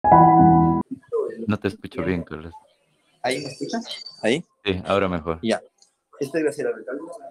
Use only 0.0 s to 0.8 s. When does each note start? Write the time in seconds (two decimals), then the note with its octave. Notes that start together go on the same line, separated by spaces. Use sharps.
0.04 G#5
0.12 E3 F#5 B5
0.39 E1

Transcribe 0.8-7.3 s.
no te escucho bien, Carlos. ¿Ahí me escuchas? ¿Ahí? Sí, ahora mejor. Ya. Este iba a el alcalde